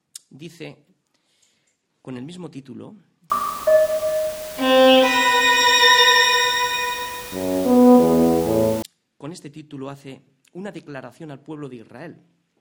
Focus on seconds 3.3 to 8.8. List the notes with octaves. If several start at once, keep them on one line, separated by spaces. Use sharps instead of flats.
D6
D#5
C4
B4 A#6
F#2
B3
E2
A2